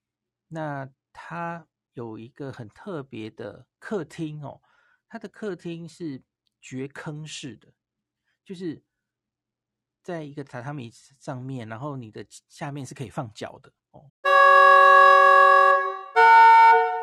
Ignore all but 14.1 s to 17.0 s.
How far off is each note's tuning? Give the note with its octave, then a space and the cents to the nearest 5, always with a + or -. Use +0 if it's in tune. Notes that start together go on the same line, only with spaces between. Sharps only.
G4 -35 C#5 +0
A#4 -40 F#5 -20